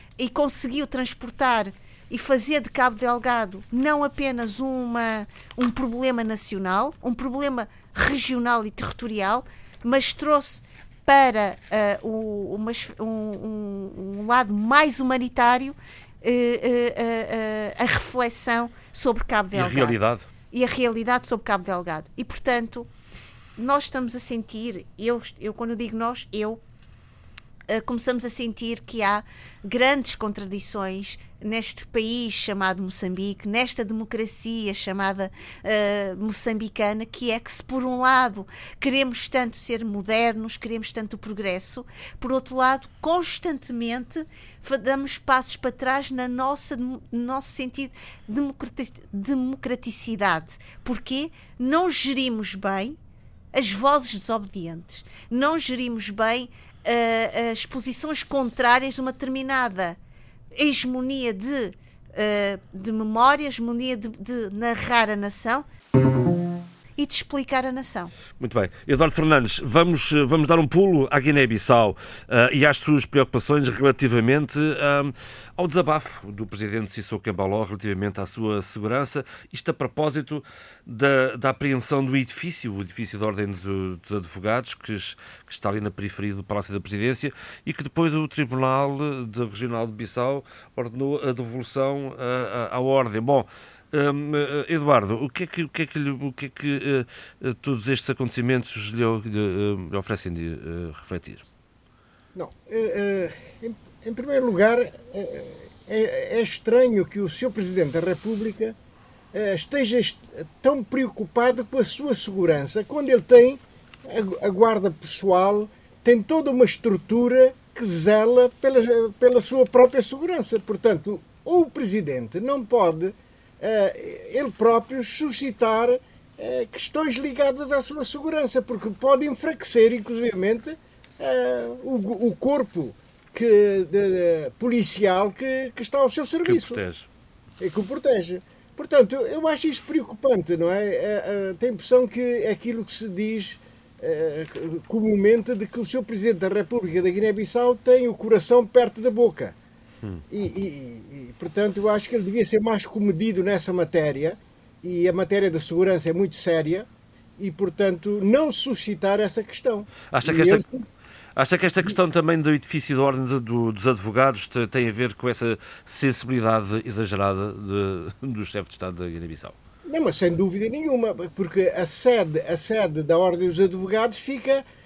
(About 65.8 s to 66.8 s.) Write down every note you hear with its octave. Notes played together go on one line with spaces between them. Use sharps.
C3
C3
B2
F3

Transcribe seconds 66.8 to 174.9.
e de explicar a nação. Muito bem. Eduardo Fernandes, vamos, eh, vamos dar um pulo à Guiné-Bissau uh, e às suas preocupações relativamente uh, ao desabafo do presidente Sissoko Embaló relativamente à sua segurança. Isto a propósito da, da apreensão do edifício, o edifício da Ordem dos Advogados, que, que, está ali na periferia do Palácio da Presidência e que depois o Tribunal de Regional de Bissau ordenou a devolução uh, à Ordem. Bom, eh, Eduardo, o que é que, o que, é que, o que, é que uh, todos estes acontecimentos lhe, lhe, lhe oferecem de uh, refletir? Não, uh, em, em, primeiro lugar, é, é, estranho que o Sr. Presidente da República esteja tão preocupado com a sua segurança quando ele tem a, a guarda pessoal, tem toda uma estrutura que zela pela, pela sua própria segurança. Portanto, o Presidente não pode ele próprio suscitar eh, questões ligadas à sua segurança, porque pode enfraquecer, inclusivamente, eh, o, corpo que, de, policial que, que, está ao seu serviço. Que protege. E que o protege. Portanto, eu acho isso preocupante, não é? tem a impressão que é aquilo que se diz comumente de que o seu Presidente da República da Guiné-Bissau tem o coração perto da boca. Hum. E, e, e, portanto, eu acho que ele devia ser mais comedido nessa matéria, e a matéria da segurança é muito séria, e, portanto, não suscitar essa questão. Acha que, esta, ele... acha que esta questão também do edifício da Ordem dos Advogados tem a ver com essa sensibilidade exagerada de, do chefe de Estado da Guiné-Bissau? Não, mas sem dúvida nenhuma, porque a sede, a sede da Ordem dos Advogados fica